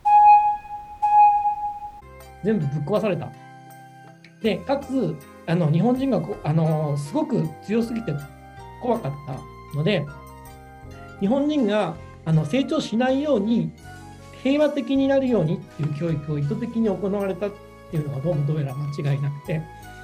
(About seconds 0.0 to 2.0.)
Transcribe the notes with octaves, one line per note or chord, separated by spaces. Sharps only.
G#5
G#5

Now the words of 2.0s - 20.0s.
全部ぶっ壊された。で、かつ、あの日本人があのすごく強すぎて怖かったので、日本人があの成長しないように平和的になるようにっていう教育を意図的に行われたっていうのはどうもどうやら間違いなくて、